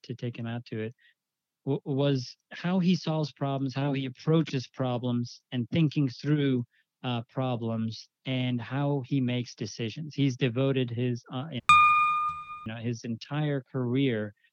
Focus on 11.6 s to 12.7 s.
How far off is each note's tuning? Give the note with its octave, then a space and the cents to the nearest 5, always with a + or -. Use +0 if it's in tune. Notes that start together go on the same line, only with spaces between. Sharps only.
D#6 -40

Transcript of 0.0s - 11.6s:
to take him out to it. W- was how he solves problems, how he approaches problems, and thinking through uh, problems and how he makes decisions. He's devoted his uh, you